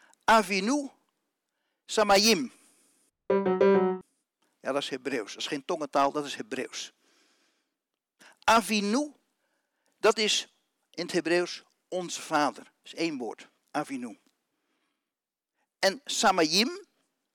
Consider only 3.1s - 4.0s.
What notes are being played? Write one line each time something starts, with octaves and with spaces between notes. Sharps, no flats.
G3
F#3
G3
F#3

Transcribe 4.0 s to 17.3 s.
Ja, dat is Hebreeuws. Dat is geen tongentaal, dat is Hebreeuws. Avinu, dat is in het Hebreeuws onze Vader. Dat is één woord. Avinu. En Samayim